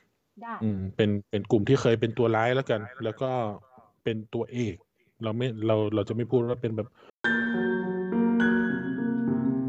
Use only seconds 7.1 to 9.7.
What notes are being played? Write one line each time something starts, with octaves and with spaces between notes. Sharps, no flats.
A#3 G6 A6
F#3
F#3
A#3
F#3 F#6 G#6
C3
A#3
C3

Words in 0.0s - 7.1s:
ได้อืมเป็นเป็นกลุ่มที่เคยเป็นตัวร้ายแล้วกัน แล้วก็เป็นตัวเอกเราไม่เราเราจะไม่พูดว่าเป็นแบบ